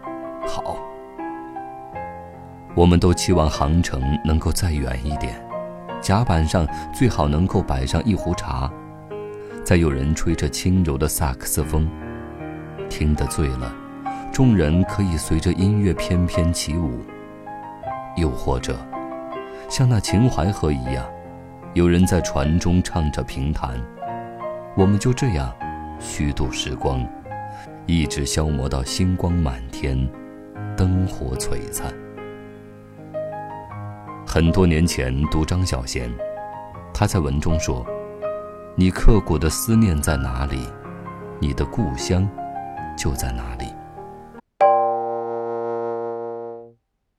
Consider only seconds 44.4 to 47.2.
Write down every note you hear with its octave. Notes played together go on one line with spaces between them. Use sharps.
A#2 D5 G5 C6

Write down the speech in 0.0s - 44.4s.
：“好。”我们都期望航程能够再远一点，甲板上最好能够摆上一壶茶，再有人吹着轻柔的萨克斯风。听得醉了，众人可以随着音乐翩翩起舞；又或者，像那秦淮河一样，有人在船中唱着评弹。我们就这样虚度时光，一直消磨到星光满天，灯火璀璨。很多年前读张小娴，他在文中说：“你刻骨的思念在哪里？你的故乡。”就在哪里，